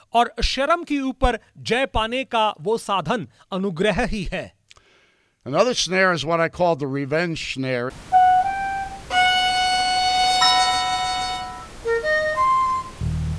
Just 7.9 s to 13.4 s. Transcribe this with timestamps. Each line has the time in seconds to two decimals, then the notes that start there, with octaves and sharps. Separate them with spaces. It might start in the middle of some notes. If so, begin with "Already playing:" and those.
8.13 F#5
8.43 G5
9.12 F#5
10.41 B5 E6 A#6
11.85 A#4
12.03 D#5
12.36 C6
13.01 D#1